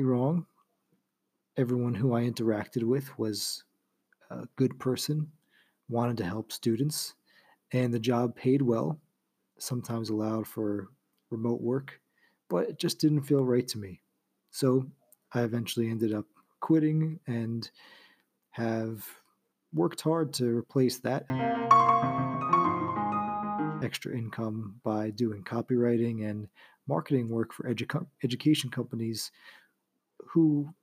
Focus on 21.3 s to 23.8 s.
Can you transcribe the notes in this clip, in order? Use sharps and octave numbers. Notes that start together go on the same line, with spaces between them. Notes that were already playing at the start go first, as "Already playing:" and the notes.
Already playing: C3
A#3
A#3
A#3 C#6
C6
A#3 C#6
C3
C3
C3
D#6
F3 C#6
G#2 C6
G#2
C6
G#3
G#3 D#6
G#3
G#3
D#3